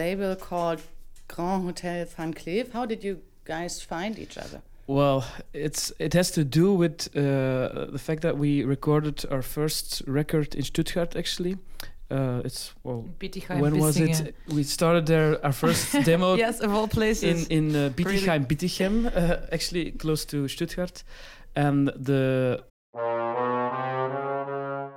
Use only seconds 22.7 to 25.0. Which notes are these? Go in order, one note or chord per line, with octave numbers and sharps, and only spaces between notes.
A#2
B2
C3
C#3
C#3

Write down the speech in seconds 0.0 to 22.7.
label called Grand Hotel Van Cleef. How did you guys find each other? Well, it's it has to do with uh, the fact that we recorded our first record in Stuttgart. Actually, uh, it's well, Bietigheim, when was it? We started there our first demo yes of all places in in uh, Bietigheim, Bietigheim, uh, actually close to Stuttgart, and the